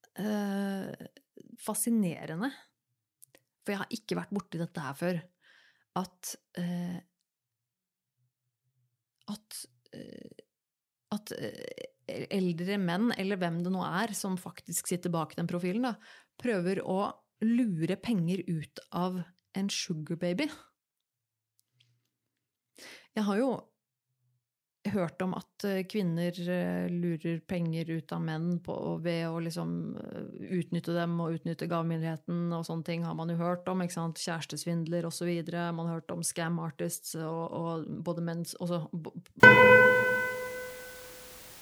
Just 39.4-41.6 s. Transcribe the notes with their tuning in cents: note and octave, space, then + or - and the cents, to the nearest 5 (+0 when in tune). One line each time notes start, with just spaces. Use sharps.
B4 +35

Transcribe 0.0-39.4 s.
eh, fascinerende, for jeg har ikke vært borti dette her før, at eh, at, eh, at eh, eldre menn, eller hvem det nå er, som faktisk sitter bak den profilen, da, prøver å lure penger ut av en sugar baby. Jeg har jo hørt om at eh, kvinner eh, lurer penger ut av menn på, ved å liksom eh, utnytte dem og utnytte gavmildheten og sånne ting har man jo hørt om. ikke sant? Kjærestesvindler osv. Man har hørt om scam artists og, og både menn også,